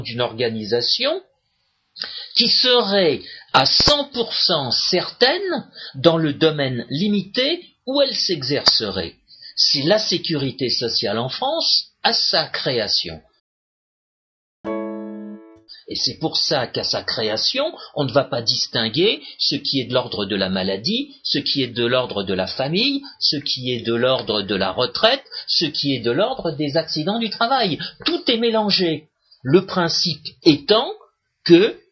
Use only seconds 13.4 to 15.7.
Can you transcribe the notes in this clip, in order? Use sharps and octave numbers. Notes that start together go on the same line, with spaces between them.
G#3 E4 A4 C#5